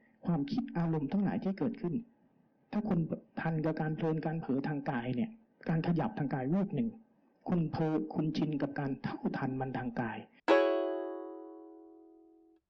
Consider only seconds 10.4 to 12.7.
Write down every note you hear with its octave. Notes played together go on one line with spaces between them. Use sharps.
E4 F#4 G#4 C5 C#5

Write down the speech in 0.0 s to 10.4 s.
ความคิดอารมณ์ทั้งหลายที่เกิดขึ้นถ้าคุณทันกับการเพลินการเผลอทางกายเนี่ยการขยับทางกายรูปหนึ่งคุณเพลคุณชินกับการเท่าทันมันทางกาย